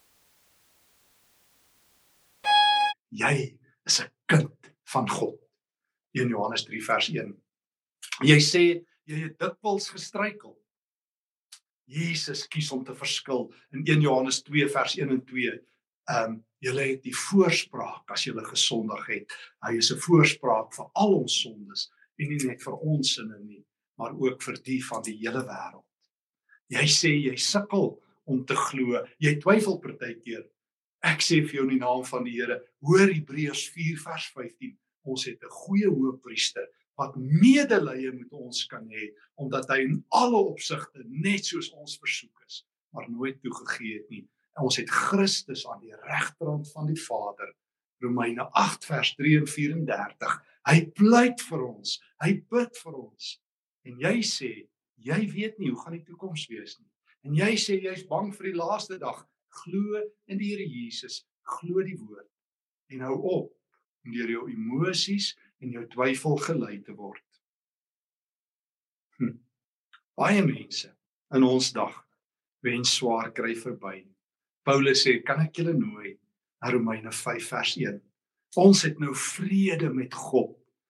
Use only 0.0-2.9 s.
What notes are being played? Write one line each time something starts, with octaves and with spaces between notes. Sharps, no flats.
G#5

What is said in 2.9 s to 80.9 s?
jy is 'n kind van God. 1 Johannes 3 vers 1. Jy sê jy het dikwels gestruikel. Jesus kies om te verskil in 1 Johannes 2 vers 1 en 2. Ehm um, julle het die voorspraak as julle gesondig het. Hy is 'n voorspraak vir al ons sondes en nie net vir ons sinne nie, maar ook vir die van die hele wêreld. Jy sê jy sukkel om te glo. Jy twyfel partykeer. Ek sê vir jou in die naam van die Here, hoor Hebreërs 4 vers 15, ons het 'n goeie hoëpriester wat medelee met ons kan hê omdat hy in alle opsigte net soos ons versoek is, maar nooit toegegee het nie. En ons het Christus aan die regterhand van die Vader. Romeine 8 vers 3 en 34. Hy pleit vir ons. Hy bid vir ons. En jy sê, jy weet nie hoe gaan die toekoms wees nie. En jy sê jy's bang vir die laaste dag. Glo in die Here Jesus, glo die woord en hou op om deur jou emosies en jou twyfel gelei te word. Hm. Baie mense in ons dag wens swaar kry verby. Paulus sê, kan ek julle nooi na Romeine 5 vers 1. Ons het nou vrede met God